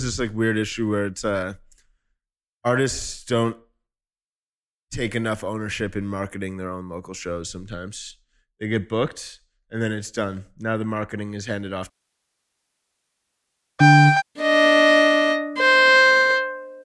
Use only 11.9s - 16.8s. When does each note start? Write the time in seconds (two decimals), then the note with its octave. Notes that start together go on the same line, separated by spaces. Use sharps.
13.80 D3 G5
14.40 D4 D#5
15.58 C5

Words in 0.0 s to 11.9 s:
point. this like weird issue where it's uh artists don't take enough ownership in marketing their own local shows sometimes. They get booked and then it's done. Now the marketing is handed off